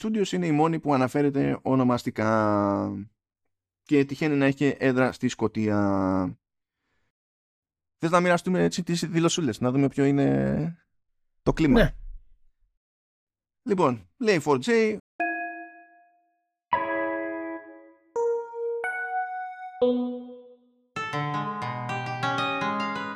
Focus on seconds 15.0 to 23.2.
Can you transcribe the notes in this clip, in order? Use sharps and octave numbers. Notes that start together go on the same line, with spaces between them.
E4 F5 G#6 D#7
E4 G#4 C#5 E5 B5
A#4
F#5
B3
A4
D3
G#3
B2
G4
G4
C#4
D#5
G#3
F5
B4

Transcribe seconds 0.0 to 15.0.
Studios είναι η μόνη που αναφέρεται ονομαστικά και τυχαίνει να έχει έδρα στη Σκοτία. Θες να μοιραστούμε έτσι τις δηλωσούλες, να δούμε ποιο είναι το κλίμα. Ναι. Λοιπόν, λέει 4J